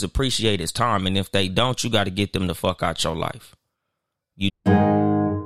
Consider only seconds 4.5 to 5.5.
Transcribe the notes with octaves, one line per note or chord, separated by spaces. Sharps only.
G#2 D#3 G#3 D#4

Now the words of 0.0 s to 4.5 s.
appreciate is time. And if they don't, you got to get them the fuck out your life. You